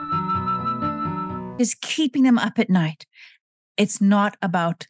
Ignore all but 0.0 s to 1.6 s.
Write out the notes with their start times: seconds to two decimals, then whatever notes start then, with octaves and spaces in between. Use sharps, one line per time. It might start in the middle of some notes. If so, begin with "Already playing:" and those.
Already playing: D4 E6
0.12 F#3
0.35 B2
0.59 A3
0.82 D4
1.05 F#3
1.29 B2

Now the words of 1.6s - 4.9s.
is keeping them up at night it's not about